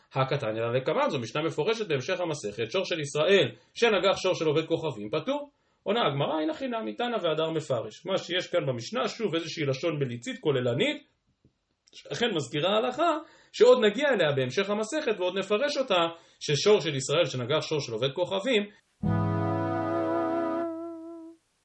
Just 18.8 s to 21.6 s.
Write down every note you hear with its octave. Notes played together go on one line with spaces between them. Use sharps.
G#2 C#3 E3 G#3 B3 E4